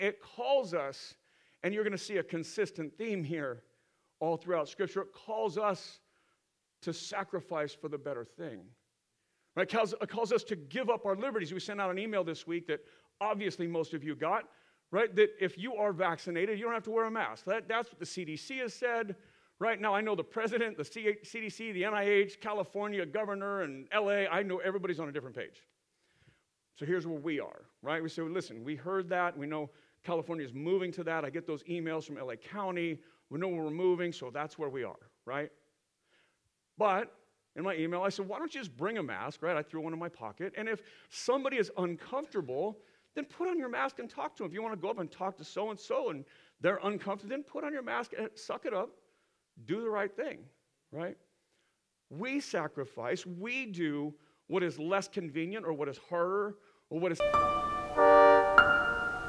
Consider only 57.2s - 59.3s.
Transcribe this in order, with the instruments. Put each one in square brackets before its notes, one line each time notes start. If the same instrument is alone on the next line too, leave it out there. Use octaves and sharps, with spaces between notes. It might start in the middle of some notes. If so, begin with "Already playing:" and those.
Already playing: [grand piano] D5
D6
[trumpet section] D4 G4 A#4 D5
[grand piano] F6